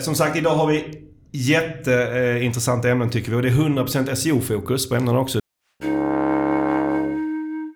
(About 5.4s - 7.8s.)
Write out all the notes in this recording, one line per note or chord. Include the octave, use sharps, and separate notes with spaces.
C#2 D#4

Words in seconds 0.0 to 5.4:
Som sagt, idag har vi jätteintressanta ämnen tycker vi. Och det är 100% SEO-fokus på ämnena också.